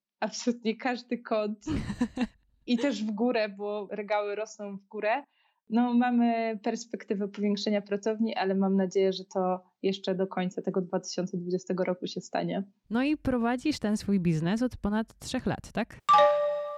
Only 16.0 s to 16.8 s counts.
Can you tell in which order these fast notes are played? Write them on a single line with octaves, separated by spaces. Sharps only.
D6 G#5 D5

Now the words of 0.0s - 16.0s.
absolutnie każdy kąt i też w górę, bo regały rosną w górę. No, mamy perspektywę powiększenia pracowni, ale mam nadzieję, że to jeszcze do końca tego 2020 roku się stanie. No i prowadzisz ten swój biznes od ponad trzech lat, tak?